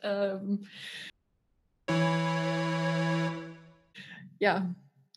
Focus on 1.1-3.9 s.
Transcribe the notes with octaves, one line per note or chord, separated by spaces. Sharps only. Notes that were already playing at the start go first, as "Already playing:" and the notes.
E3 E4 C#5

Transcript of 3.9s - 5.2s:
ja,